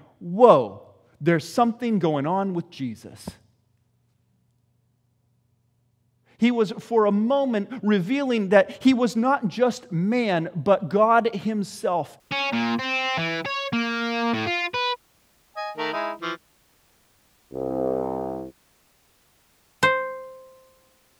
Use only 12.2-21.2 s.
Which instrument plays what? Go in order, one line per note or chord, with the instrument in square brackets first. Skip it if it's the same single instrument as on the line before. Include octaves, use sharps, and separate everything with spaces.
[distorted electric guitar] C#4
A#2
C4
E3
C#5
A#3
A2
F4
B4
[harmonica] D#5 G#5
D#3 A3 A#4
G#3 D#4 E4
E3 F3
[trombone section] C2
[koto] C5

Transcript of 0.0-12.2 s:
Whoa, there's something going on with Jesus. He was for a moment revealing that he was not just man, but God himself